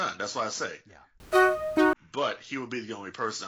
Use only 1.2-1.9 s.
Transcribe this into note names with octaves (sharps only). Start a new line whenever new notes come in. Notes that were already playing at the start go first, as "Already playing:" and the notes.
F#4 D#5
D#4 F#4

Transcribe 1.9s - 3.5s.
But he would be the only person